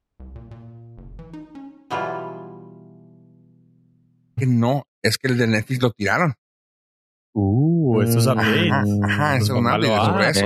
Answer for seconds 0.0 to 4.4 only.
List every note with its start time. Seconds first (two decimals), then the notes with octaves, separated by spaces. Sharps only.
0.20 C2
0.36 A#2
0.51 A#2
0.98 F#1
1.19 E3
1.33 D#4
1.55 C#4
1.90 B2 E3 F#3 G3 E4 F4